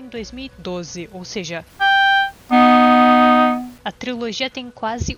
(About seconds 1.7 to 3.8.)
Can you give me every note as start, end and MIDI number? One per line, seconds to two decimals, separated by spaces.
1.81 2.23 79
2.52 3.72 59
2.52 3.53 63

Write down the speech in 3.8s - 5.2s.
a trilogia tem quase